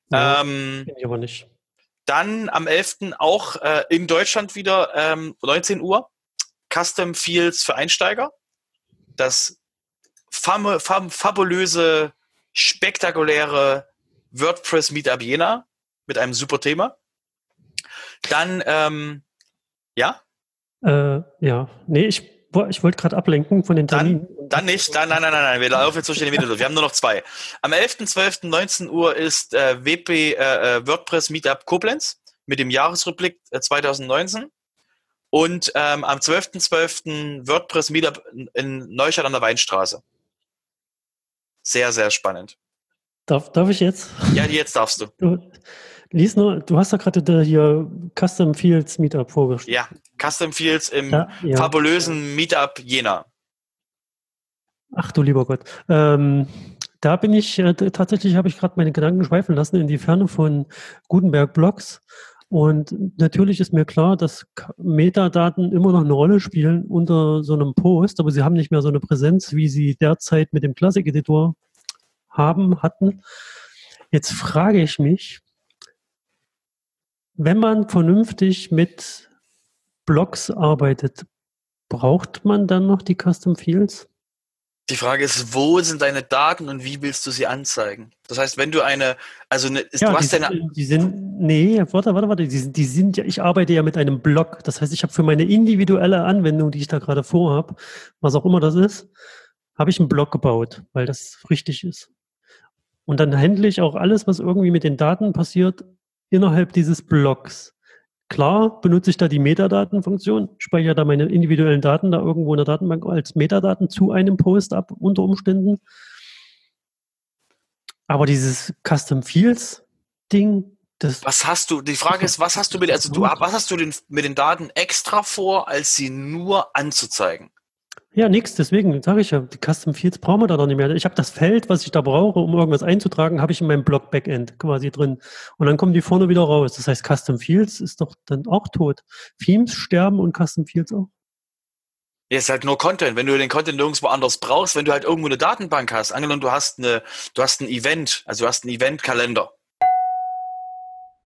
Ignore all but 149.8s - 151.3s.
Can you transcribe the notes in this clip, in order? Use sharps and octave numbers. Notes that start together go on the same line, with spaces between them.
F#5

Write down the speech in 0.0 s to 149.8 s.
Ja, ähm, ich aber nicht. Dann am 11. auch äh, in Deutschland wieder ähm, 19 Uhr Custom Fields für Einsteiger. Das fam fam fabulöse, spektakuläre WordPress Meetup Jena mit einem super Thema. Dann ähm, ja? Äh, ja, nee, ich, ich wollte gerade ablenken von den Terminen. Dann, dann nicht, dann, nein, nein, nein, nein, wir laufen jetzt durch den Video. Wir haben nur noch zwei. Am 11.12. 19 Uhr ist äh, WP äh, äh, WordPress Meetup Koblenz mit dem Jahresrückblick äh, 2019. Und ähm, am 12.12. .12. WordPress Meetup in Neustadt an der Weinstraße. Sehr, sehr spannend. Darf, darf ich jetzt? Ja, jetzt darfst du. du Lies nur, du hast ja gerade hier Custom Fields Meetup vorgestellt. Ja, Custom Fields im ja, ja. fabulösen Meetup Jena. Ach du lieber Gott. Ähm, da bin ich, äh, tatsächlich habe ich gerade meine Gedanken schweifen lassen in die Ferne von Gutenberg Blogs. Und natürlich ist mir klar, dass Metadaten immer noch eine Rolle spielen unter so einem Post, aber sie haben nicht mehr so eine Präsenz, wie sie derzeit mit dem Classic Editor haben, hatten. Jetzt frage ich mich, wenn man vernünftig mit Blocks arbeitet, braucht man dann noch die Custom Fields? Die Frage ist, wo sind deine Daten und wie willst du sie anzeigen? Das heißt, wenn du eine, also eine, ja, du hast die, deine. Die sind, nee, warte, warte, warte, die sind, die sind ja, ich arbeite ja mit einem Block. Das heißt, ich habe für meine individuelle Anwendung, die ich da gerade vorhabe, was auch immer das ist, habe ich einen Block gebaut, weil das richtig ist. Und dann handle ich auch alles, was irgendwie mit den Daten passiert, innerhalb dieses Blocks. Klar benutze ich da die Metadatenfunktion, speichere da meine individuellen Daten da irgendwo in der Datenbank als Metadaten zu einem Post ab, unter Umständen. Aber dieses Custom Fields Ding, das. Was hast du, die Frage ist, was hast du mit, also du, was hast du denn mit den Daten extra vor, als sie nur anzuzeigen? Ja, nix. Deswegen sage ich ja, die Custom Fields brauchen wir da noch nicht mehr. Ich habe das Feld, was ich da brauche, um irgendwas einzutragen, habe ich in meinem Blog Backend quasi drin. Und dann kommen die vorne wieder raus. Das heißt, Custom Fields ist doch dann auch tot. Themes sterben und Custom Fields auch. Ja, ist halt nur Content. Wenn du den Content nirgendwo anders brauchst, wenn du halt irgendwo eine Datenbank hast, angenommen, du hast eine, du hast ein Event, also du hast einen Eventkalender.